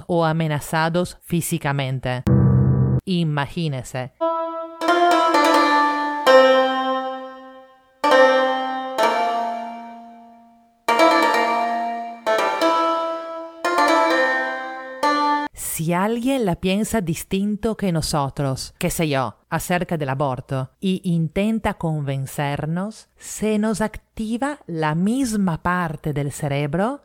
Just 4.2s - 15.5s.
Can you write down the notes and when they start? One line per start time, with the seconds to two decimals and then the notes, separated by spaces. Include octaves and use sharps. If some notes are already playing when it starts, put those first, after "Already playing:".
Already playing: E4
4.81 E4
4.88 F4
5.11 E4
5.34 D4
5.44 E4
5.54 D4
6.27 C4
8.04 D4
8.11 C4
8.98 A3
9.03 A#3
10.88 A#3
10.99 E4
11.11 D4
11.22 A#3
11.34 A#3
12.27 A3
12.38 G3
12.61 E4
13.65 F4
13.78 D4
13.88 E4
14.10 C4
15.03 D4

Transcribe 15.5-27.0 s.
si alguien la piensa distinto que nosotros, qué sé yo, acerca del aborto, y intenta convencernos, se nos activa la misma parte del cerebro